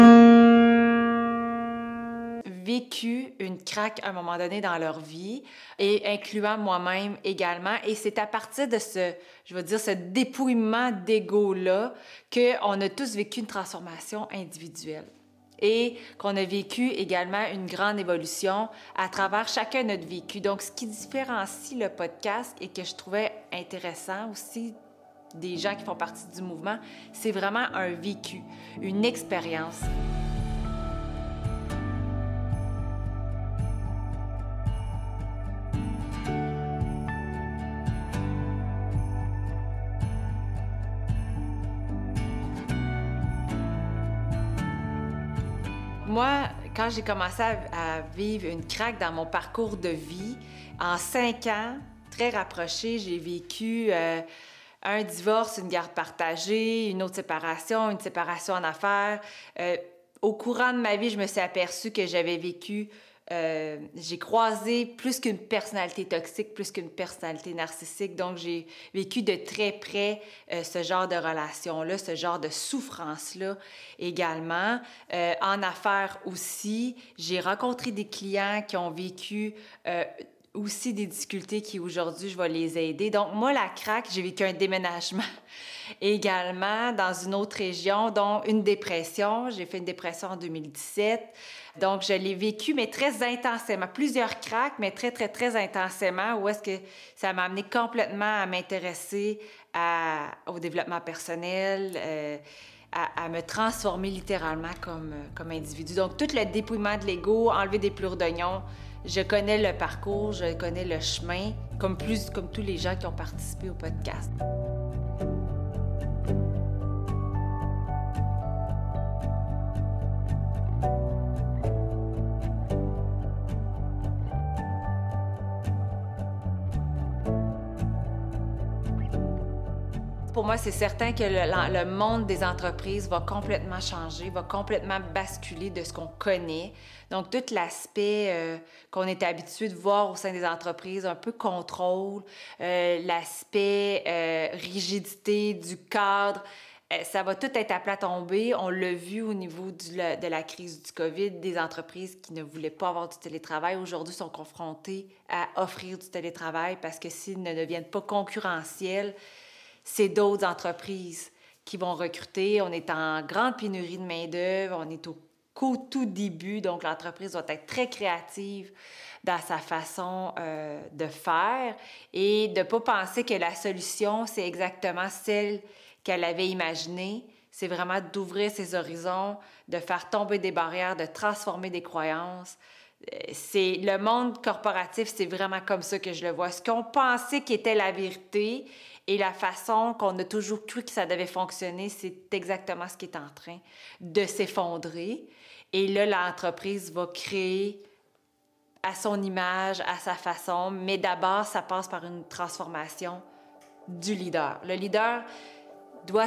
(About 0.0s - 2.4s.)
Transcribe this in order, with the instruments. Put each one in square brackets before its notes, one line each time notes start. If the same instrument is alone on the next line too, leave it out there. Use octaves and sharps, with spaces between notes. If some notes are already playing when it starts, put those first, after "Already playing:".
Already playing: [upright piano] A#3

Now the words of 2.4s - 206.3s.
vécu une craque à un moment donné dans leur vie, et incluant moi-même également. Et c'est à partir de ce, je veux dire, ce dépouillement d'ego-là qu'on a tous vécu une transformation individuelle et qu'on a vécu également une grande évolution à travers chacun notre vécu. Donc, ce qui différencie le podcast et que je trouvais intéressant aussi des gens qui font partie du mouvement, c'est vraiment un vécu, une expérience. Moi, quand j'ai commencé à, vivre une craque dans mon parcours de vie, en cinq ans, très rapproché, j'ai vécu euh, un divorce, une garde partagée, une autre séparation, une séparation en affaires. Euh, au courant de ma vie, je me suis aperçue que j'avais vécu euh, j'ai croisé plus qu'une personnalité toxique, plus qu'une personnalité narcissique. Donc, j'ai vécu de très près euh, ce genre de relation-là, ce genre de souffrance-là également. Euh, en affaires aussi, j'ai rencontré des clients qui ont vécu aussi des difficultés qui aujourd'hui je vais les aider. Donc moi la craque, j'ai vécu un déménagement également dans une autre région dont une dépression, j'ai fait une dépression en 2017. Donc je l'ai vécu mais très intensément, plusieurs craques mais très très très intensément où est-ce que ça m'a amené complètement à m'intéresser au développement personnel euh, à, me transformer littéralement comme, comme individu. Donc, tout le dépouillement de l'ego, enlever des plures d'oignon, je connais le parcours, je connais le chemin, comme plus comme tous les gens qui ont participé au podcast. Pour moi, c'est certain que le, monde des entreprises va complètement changer, va complètement basculer de ce qu'on connaît. Donc, tout l'aspect euh, qu'on est habitué de voir au sein des entreprises, un peu contrôle, euh, l'aspect euh, rigidité du cadre, ça va tout être à plat tomber. On l'a vu au niveau de la crise du COVID, des entreprises qui ne voulaient pas avoir du télétravail aujourd'hui sont confrontées à offrir du télétravail parce que s'ils ne deviennent pas concurrentiels, c'est d'autres entreprises qui vont recruter. On est en grande pénurie de main-d'œuvre, on est au tout début, donc l'entreprise doit être très créative dans sa façon euh, de faire et de ne pas penser que la solution, c'est exactement celle qu'elle avait imaginée. C'est vraiment d'ouvrir ses horizons, de faire tomber des barrières, de transformer des croyances. C'est le monde corporatif, c'est vraiment comme ça que je le vois. Ce qu'on pensait qui était la vérité et la façon qu'on a toujours cru que ça devait fonctionner, c'est exactement ce qui est en train de s'effondrer. Et là, l'entreprise va créer à son image, à sa façon, mais d'abord, ça passe par une transformation du leader. Le leader doit